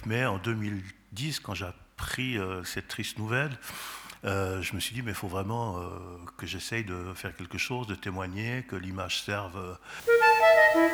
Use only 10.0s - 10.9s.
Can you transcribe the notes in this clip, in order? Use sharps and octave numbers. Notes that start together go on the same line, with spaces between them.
A#4
A5
E5
D#5
E4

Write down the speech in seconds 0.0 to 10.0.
Mais en 2010, quand j'ai appris euh, cette triste nouvelle, euh, je me suis dit, mais il faut vraiment que j'essaye de faire quelque chose, de témoigner, que l'image serve